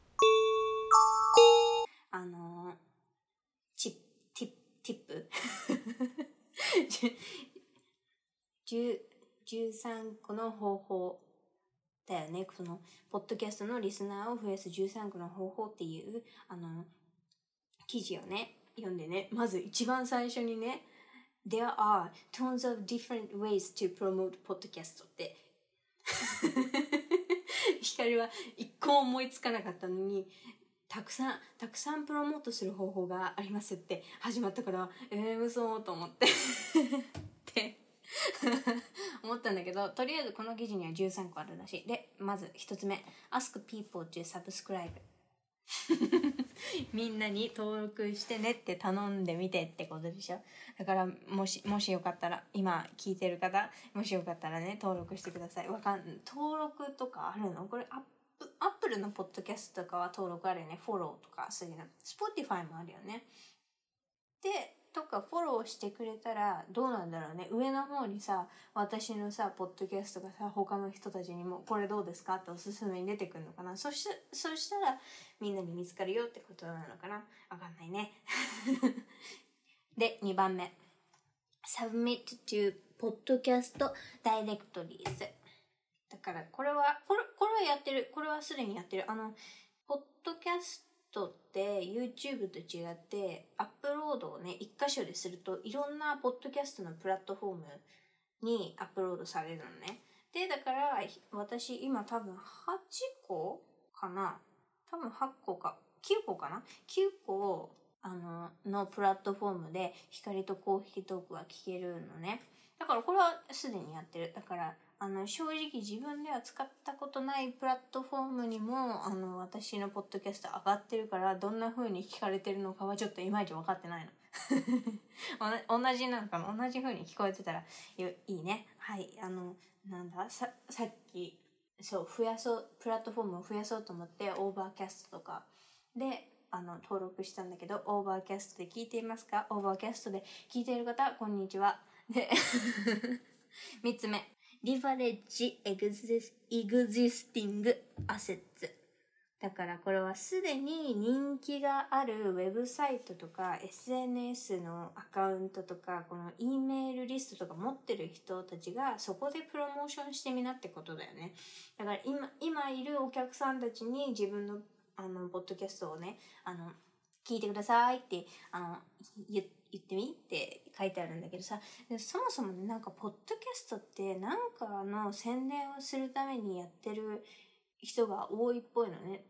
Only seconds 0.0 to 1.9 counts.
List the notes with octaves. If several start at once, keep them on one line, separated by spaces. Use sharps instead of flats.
A4 C#6
A5 C#6 D6 E6
A#4 G#5 A5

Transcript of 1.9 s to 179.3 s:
あの、チップティティップ？10 13個の方法 だよね。その、ポッドキャストのリスナーを増やす13個の方法っていう、あの、記事をね、読んでね、まず一番最初にね、There are tons of different ways to promote podcast って。光は一個思いつかなかったのに、たくさん、たくさんプロモートする方法がありますって始まったから、えー、嘘と思って。で、思ったんだけど、とりあえずこの記事には13個あるらしい。で、まず1つ目。ask people to subscribe. みんなに登録してねって頼んでみてってことでしょ？だからもしもしよかったら今聞いてる方もしよかったらね登録してください。わかん登録とかあるの？これアップアップルのポッドキャストとかは登録あるよね。フォローとかそういうの Spotify もあるよね。でとかフォローしてくれたらどうなんだろうね。上の方にさ、私のさ、ポッドキャストがさ、他の人たちにもこれどうですか？っておすすめに出てくるのかな？そして、そしたらみんなに見つかるよってことなのかな？わかんないね。で、2番目。submit to podcast directories。だからこれは、これ、これはやってる。これはすでにやってる。あの、ポッドキャストトって YouTube と違ってアップロードをね、一箇所でするといろんなポッドキャストのプラットフォーム にアップロードされるのね。で、だから私今多分8 個かな？多分8個か、9個かな ?9 個あの、のプラットフォームで光とコーヒートークは聞けるのね。だからこれはすでにやってる。だからあの、正直自分では使ったことないプラットフォームにも、あの、私のポッドキャスト上がってるから、どんな風に聞かれてるのかはちょっといまいち分かってないの。同じなのかな同じ風に聞こえてたらいいね。はい。あの、なんだ、さ、さっき、そう、増やそう、プラットフォームを増やそうと思って、 Overcast とか で、あの、登録したんだけど、 Overcast で聞いていますか？Overcast で聞いている方、こんにちは。で、三つ目。リバレッジエグジスティングアセッツ。だからこれはすでに人気があるウェブサイトとか SNS のアカウントとかこの E メールリストとか持ってる人たちがそこでプロモーションしてみなってことだよね。だから今、今いるお客さんたちに自分のあの、ポッドキャストをね、あの、聞いてくださいって、あの、言って、言ってみって書いてあるんだけどさ、そもそもね、なんか、ポッドキャストって、なんかの宣伝をするためにやってる人が多いっぽいのね。